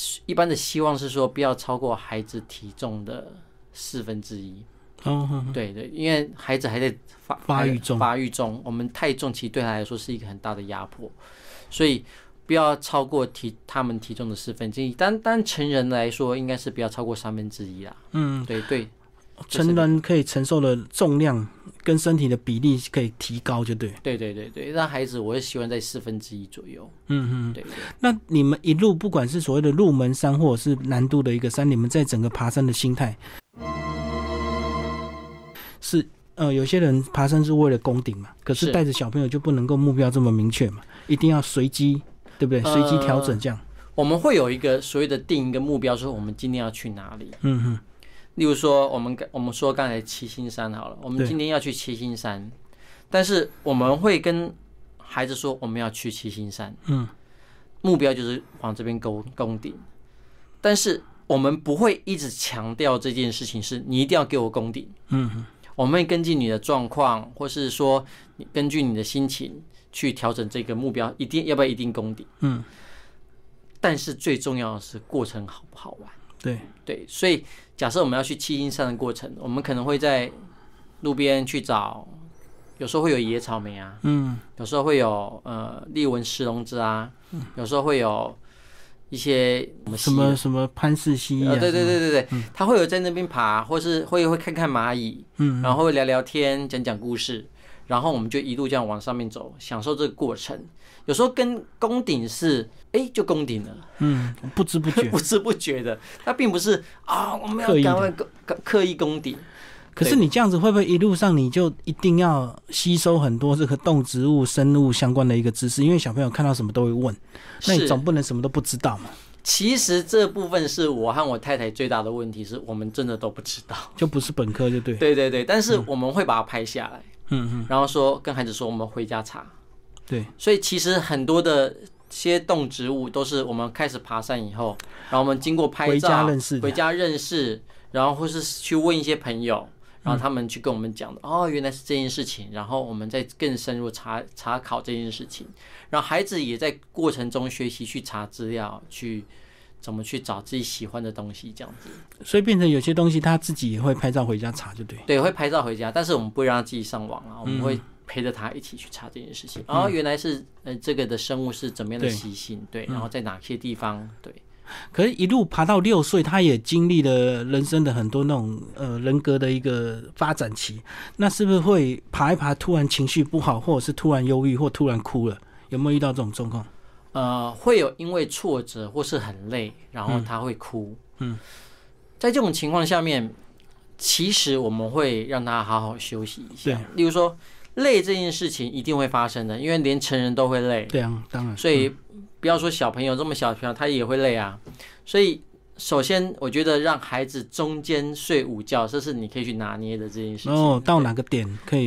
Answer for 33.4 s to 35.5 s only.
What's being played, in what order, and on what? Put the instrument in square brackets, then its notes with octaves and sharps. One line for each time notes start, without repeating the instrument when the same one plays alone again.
[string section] D2 D#3 A#3 F4 E5 C6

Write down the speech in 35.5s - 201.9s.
是。呃，有些人爬山是为了攻顶嘛，可是是。带着小朋友就不能够目标这么明确嘛，一定要随机对不对？随机调整这样。我们会有一个所谓的定一个目标，说我们今天要去哪里。嗯哼，例如说，我们我们说刚才七星山好了，我们今天要去七星山，但是我们会跟孩子说我们要去七星山，嗯，目标就是往这边攻攻顶，但是我们不会一直强调这件事情是你一定要给我攻顶，嗯哼，我们会根据你的状况，或是说你根据你的心情去调整这个目标，一定要不要一定功底，嗯，但是最重要的是过程好不好玩。对，对，所以假设我们要去七星山的过程，我们可能会在路边去找，有时候会有野草莓啊，嗯。有时候会有呃利文石龙子啊，嗯。有时候会有一些我们什么什么潘氏蜥蜴啊？呃，对对，对对对，他会有在那边爬，或是会会看看蚂蚁，嗯，然后会聊聊天，讲讲故事，然后我们就一路这样往上面走，享受这个过程。有时候跟攻顶是，哎，就攻顶了。嗯，不知不觉。不知不觉的，它并不是啊，我们要赶快攻刻刻意攻顶。可是你这样子会不会一路上你就一定要吸收很多这个动植物、生物相关的一个知识？因为小朋友看到什么都会问，那你总不能什么都不知道嘛？其实这部分是我和我太太最大的问题，是我们真的都不知道。就不是本科就对。对对对，但是我们会把它拍下来，嗯嗯，然后说跟孩子说我们回家查。对，所以其实很多的些动植物都是我们开始爬山以后，然后我们经过拍回照、家认识回家认识，然后或是去问一些朋友，然后他们去跟我们讲的，哦，原来是这件事情，然后我们再更深入查查考这件事情，然后孩子也在过程中学习去查资料，去怎么去找自己喜欢的东西，这样子。所以变成有些东西他自己也会拍照回家查，就对。对，会拍照回家，但是我们不会让他自己上网啊，我们会陪着他一起去查这件事情。哦，原来是呃这个的生物是怎么样的习性，对，然后在哪些地方，对，可是，一路爬到六岁，他也经历了人生的很多那种呃人格的一个发展期。那是不是会爬一爬，突然情绪不好，或者是突然忧郁，或突然哭了？有没有遇到这种状况？呃，会有因为挫折或是很累，然后他会哭。嗯，在这种情况下面，其实我们会让他好好休息一对下。例如说，累这件事情一定会发生的，因为连成人都会累。对啊，当然。所以不要说小朋友这么小的朋友，他也会累啊。所以首先，我觉得让孩子中间睡午觉，这是你可以去拿捏的这件事情。哦，到哪个点可以？